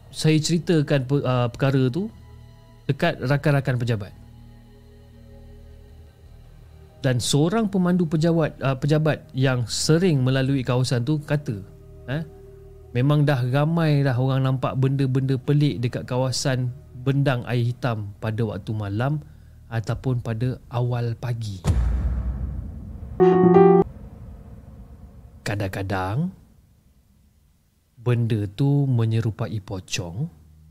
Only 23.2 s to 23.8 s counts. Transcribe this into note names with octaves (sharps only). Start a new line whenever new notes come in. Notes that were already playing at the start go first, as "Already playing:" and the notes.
Already playing: F3 F#4
F#4
F3
G4